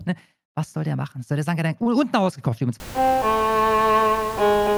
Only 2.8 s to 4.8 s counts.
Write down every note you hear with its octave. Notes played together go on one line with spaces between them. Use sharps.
C4
A3
G#3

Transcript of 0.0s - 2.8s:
Ne? Was soll der machen? Soll der sagen, er hat ein Haus gekauft übrigens.